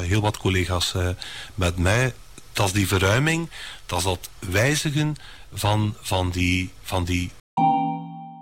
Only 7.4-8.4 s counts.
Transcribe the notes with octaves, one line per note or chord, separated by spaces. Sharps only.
E3 A#3 C#4 G5 A#5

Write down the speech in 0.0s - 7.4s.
heel wat collega's uh, met mij. Dat is die verruiming, dat is dat wijzigen van, van, die, van die